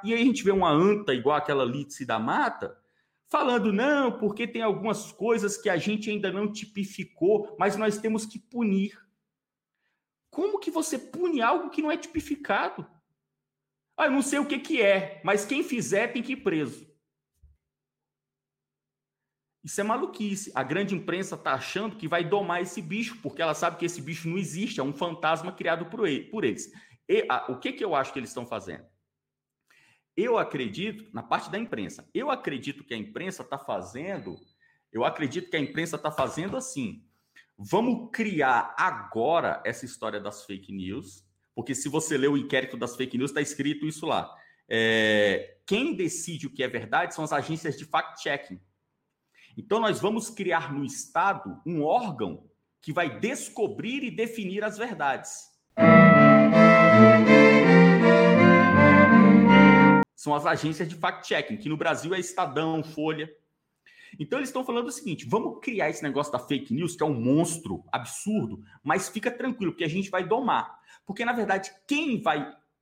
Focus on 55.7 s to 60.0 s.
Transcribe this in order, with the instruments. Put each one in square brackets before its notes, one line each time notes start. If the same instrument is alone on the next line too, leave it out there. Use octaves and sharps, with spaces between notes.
[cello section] A2 E3 G3 A#3 [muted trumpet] E5
[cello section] D3 A3 C4
[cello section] E3 A3 E4 A4 C5 [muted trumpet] E5
[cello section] A#2 A3 E4 A4
D3 A3 E4 A4 C5
F3 C4 G4 A#4
F3 A#3 E4 A#4 D5
[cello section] A2 F3 C4 F4 [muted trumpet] C5
[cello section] G2 D3 A3 D4
D2 D3 G3 A#3
[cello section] D3 G3 C4 [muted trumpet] A#4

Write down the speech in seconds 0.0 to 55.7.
E aí a gente vê uma anta igual aquela Lítice da Mata, falando, não, porque tem algumas coisas que a gente ainda não tipificou, mas nós temos que punir. Como que você pune algo que não é tipificado? Ah, eu não sei o que, que é, mas quem fizer tem que ir preso. Isso é maluquice. A grande imprensa está achando que vai domar esse bicho, porque ela sabe que esse bicho não existe, é um fantasma criado por, ele, por eles. E, a, o que, que eu acho que eles estão fazendo? Eu acredito, na parte da imprensa, eu acredito que a imprensa está fazendo, eu acredito que a imprensa está fazendo assim. Vamos criar agora essa história das fake news, porque se você ler o inquérito das fake news, está escrito isso lá. É, quem decide o que é verdade são as agências de fact-checking. Então, nós vamos criar no Estado um órgão que vai descobrir e definir as verdades.